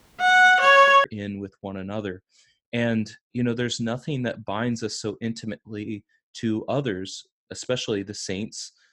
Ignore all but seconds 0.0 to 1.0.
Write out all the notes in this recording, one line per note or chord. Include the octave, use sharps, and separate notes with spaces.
F#5
C#5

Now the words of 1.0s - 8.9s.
in with one another and you know there's nothing that binds us so intimately to others especially the saints